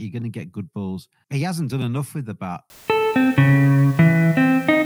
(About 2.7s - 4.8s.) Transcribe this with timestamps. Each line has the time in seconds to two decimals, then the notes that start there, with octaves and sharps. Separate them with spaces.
2.90 A4
3.16 C4
3.38 C#3
3.99 E3
4.37 C4
4.68 D#4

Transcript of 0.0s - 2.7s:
You're going to get good balls. He hasn't done enough with the bat.